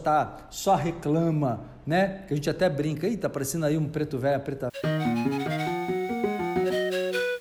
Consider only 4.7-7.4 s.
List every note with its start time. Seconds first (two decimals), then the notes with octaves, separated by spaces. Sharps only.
4.74 C#5
4.83 D#3 D#5
4.99 F#5
5.05 A#2
5.15 G#5
5.25 C#3
5.31 G#5
5.39 F#5
5.46 D#3 F5
5.58 F#5
5.66 F3
5.88 F#3
6.09 A#3
6.23 G#3
6.39 F3
6.56 F#3
6.65 C#5
6.70 F#3 D#5
6.91 C#5
7.13 B4